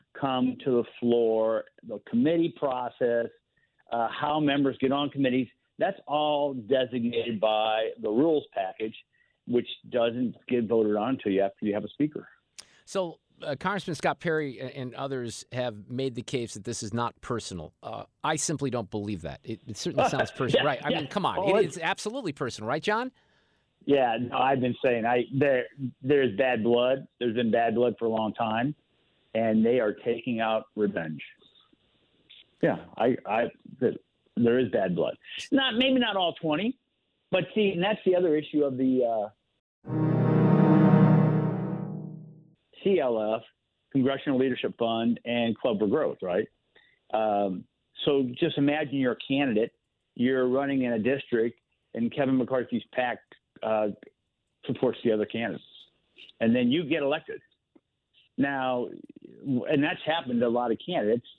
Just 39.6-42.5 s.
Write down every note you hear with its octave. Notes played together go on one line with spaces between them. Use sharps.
B2 D#3 E3 F#3 G3 A3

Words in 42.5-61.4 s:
CLF, Congressional Leadership Fund, and Club for Growth, right? Um, so just imagine you're a candidate, you're running in a district, and Kevin McCarthy's PAC uh, supports the other candidates, and then you get elected. Now, and that's happened to a lot of candidates.